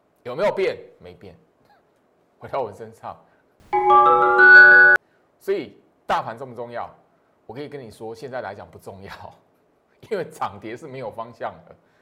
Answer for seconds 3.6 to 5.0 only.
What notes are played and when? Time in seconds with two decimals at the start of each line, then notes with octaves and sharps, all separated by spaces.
3.73 F#4 G#5
3.90 D5 D6
4.06 B4 E6
4.22 F#4 F6
4.38 F#4 F#6
4.55 D5 G#6
4.71 B4 G#6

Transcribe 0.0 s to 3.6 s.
有没有变？没变。回到我身上，